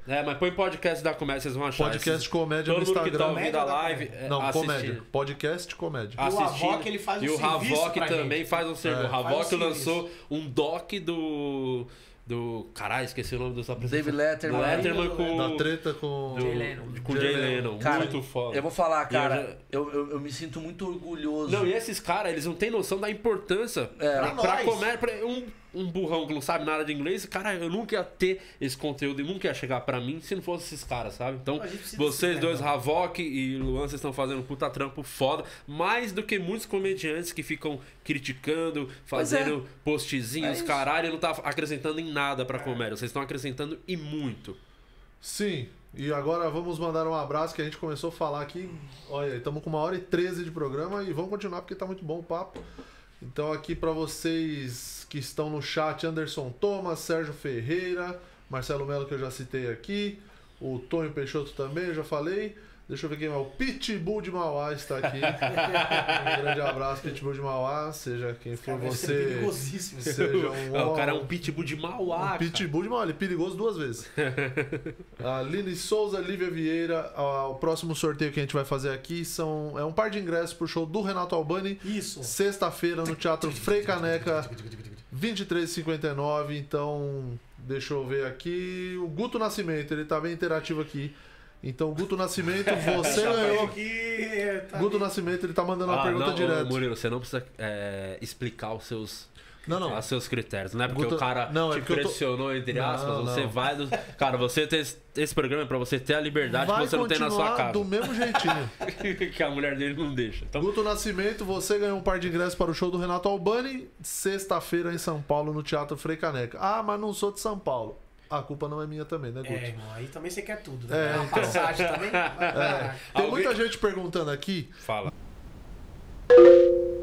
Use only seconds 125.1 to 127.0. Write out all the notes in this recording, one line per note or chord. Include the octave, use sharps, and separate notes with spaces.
B4
F4
C5